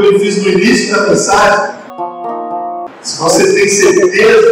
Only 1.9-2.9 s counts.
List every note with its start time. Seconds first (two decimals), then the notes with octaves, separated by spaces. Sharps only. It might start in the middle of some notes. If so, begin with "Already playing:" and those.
Already playing: B3 C#5
1.98 F3
2.24 A#3 D#4
2.51 F3